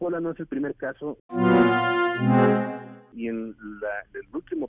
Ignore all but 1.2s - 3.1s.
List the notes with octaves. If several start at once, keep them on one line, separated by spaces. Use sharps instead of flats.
A#2 F#3 B3 F4
B2 G#3 C4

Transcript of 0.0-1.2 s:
Puebla no es el primer caso